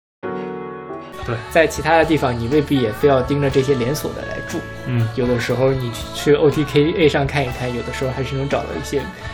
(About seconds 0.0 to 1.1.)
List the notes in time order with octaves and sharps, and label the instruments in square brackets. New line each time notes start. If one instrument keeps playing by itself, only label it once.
[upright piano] E2 D3 F#3 [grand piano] F#4 A#4
[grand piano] E4 G4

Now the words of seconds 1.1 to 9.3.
对，在其他的地方，你未必也非要盯着这些连锁的来住。嗯，有的时候你去 OTKA 上看一看，有的时候还是能找到一些